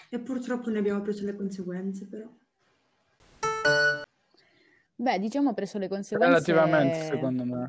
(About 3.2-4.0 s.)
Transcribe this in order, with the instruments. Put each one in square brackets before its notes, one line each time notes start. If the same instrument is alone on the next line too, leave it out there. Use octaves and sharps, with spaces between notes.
[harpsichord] A4
[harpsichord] D3 [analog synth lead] F#6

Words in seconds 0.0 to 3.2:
E purtroppo ne abbiamo preso le conseguenze, però.